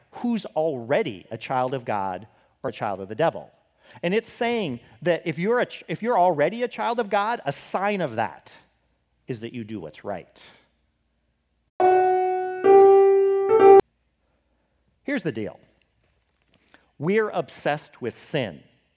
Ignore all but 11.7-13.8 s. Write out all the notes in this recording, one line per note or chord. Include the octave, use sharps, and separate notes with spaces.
F#4
G4
A4
G4